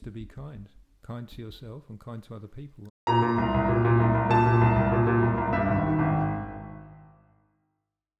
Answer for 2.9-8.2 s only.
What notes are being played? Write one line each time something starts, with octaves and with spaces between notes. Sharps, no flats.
A#2 A#5
A#2
C2
C2
A#2
A#2
C2
C2
A#2 A5
A#2
C2
C2
A#2
A#2
C2
C2
G2 E5
G#1
D#3
G#1